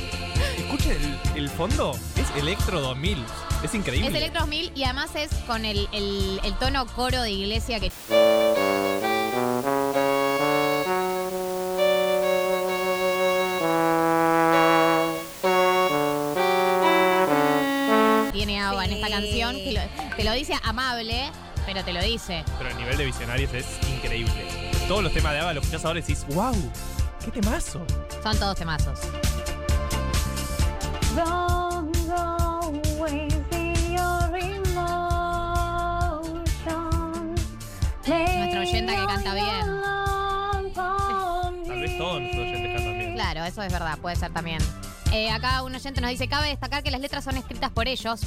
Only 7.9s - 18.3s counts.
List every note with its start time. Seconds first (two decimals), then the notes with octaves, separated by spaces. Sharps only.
8.10 A2 D5
8.55 G2 C#5
9.01 A2 G4
9.33 B2
9.63 C#3
9.94 C#3 C#5
10.39 D3
10.86 F#3
11.31 F#3
11.77 D5
12.22 C#5
12.68 C#5
13.61 E3
14.53 C#5
15.44 F#3 C#5
15.90 D3
16.36 F#3 G4
16.82 E4
17.27 D3 C#4
17.89 A3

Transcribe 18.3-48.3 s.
tiene Ava en esta Sí. canción, que lo- te lo dice amable, pero te lo dice. Pero el nivel de visionarios es increíble. Todos los temas de Ava los escuchás ahora y decís, wow, qué temazo. Son todos temazos. Don't go wasting your emotions. Nuestra oyenta que canta bien. Claro, eso es verdad, puede ser también. Eh, acá un oyente nos dice, cabe destacar que las letras son escritas por ellos.